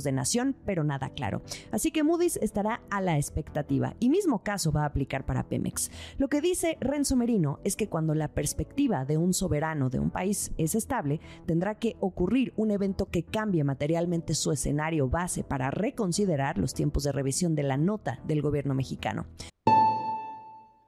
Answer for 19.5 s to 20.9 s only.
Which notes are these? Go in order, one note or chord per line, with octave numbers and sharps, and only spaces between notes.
A5